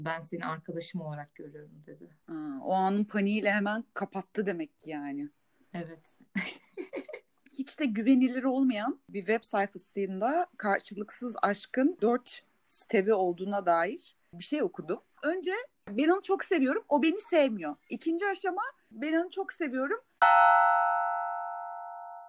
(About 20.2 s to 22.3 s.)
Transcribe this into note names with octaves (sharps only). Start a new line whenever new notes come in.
F5 G5 A5 A#5 E6 F#6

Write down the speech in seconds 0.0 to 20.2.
Ben seni arkadaşım olarak görüyorum dedi. Aa, o anın paniğiyle hemen kapattı demek ki yani. Evet. Hiç de güvenilir olmayan bir web sayfasında karşılıksız aşkın dört stebi olduğuna dair bir şey okudum. Önce ben onu çok seviyorum, o beni sevmiyor. İkinci aşama ben onu çok seviyorum,